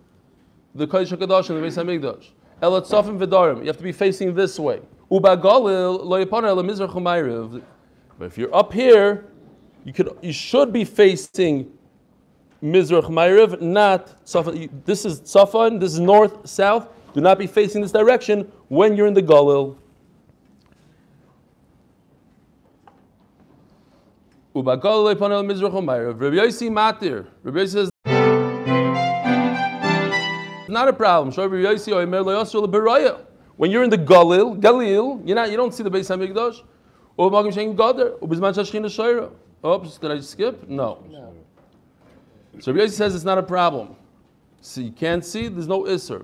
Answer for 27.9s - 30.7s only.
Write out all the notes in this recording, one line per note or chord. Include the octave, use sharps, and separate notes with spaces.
C3 G3 B3 A4
C3 F3 C4 B4
F5
C3 F3 B3 D4 G5
G5
C3 E3 G3 D4 A5
B5